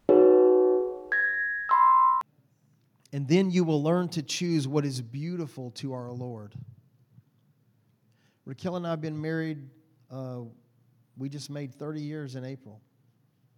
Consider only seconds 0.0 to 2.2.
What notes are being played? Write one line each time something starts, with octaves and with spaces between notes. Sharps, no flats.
D#4 F#4 G#4 B4 C#5
G#6 A#6
B5 C6 E6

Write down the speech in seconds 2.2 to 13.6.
And then you will learn to choose what is beautiful to our Lord. Raquel and I have been married, uh, we just made 30 years in April.